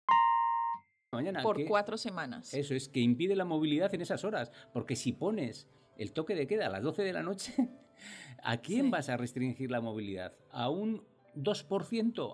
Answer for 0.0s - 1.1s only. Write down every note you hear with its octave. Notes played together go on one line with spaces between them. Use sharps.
A#5 C6